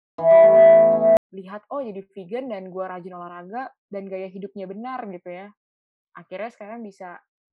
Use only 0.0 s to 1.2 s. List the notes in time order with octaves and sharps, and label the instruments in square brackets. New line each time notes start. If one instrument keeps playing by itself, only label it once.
[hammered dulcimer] E3
G3
A3
B3
E4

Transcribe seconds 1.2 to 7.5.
dilihat, oh jadi vegan dan gua rajin olahraga, dan gaya hidupnya benar gitu ya. Akhirnya sekarang bisa